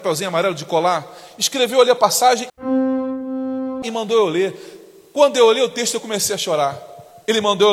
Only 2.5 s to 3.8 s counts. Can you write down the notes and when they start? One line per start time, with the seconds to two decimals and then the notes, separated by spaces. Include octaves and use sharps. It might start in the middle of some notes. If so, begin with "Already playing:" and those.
2.60 C4
3.19 C4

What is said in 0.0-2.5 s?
papelzinho amarelo de colar. Escreveu ali a passagem